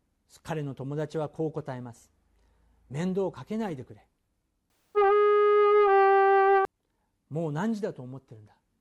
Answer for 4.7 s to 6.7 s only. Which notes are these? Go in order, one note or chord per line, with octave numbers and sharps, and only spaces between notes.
G#4
G4
G#4
G4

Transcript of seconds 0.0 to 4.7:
彼の友達はこう答えます。面倒をかけないでくれ。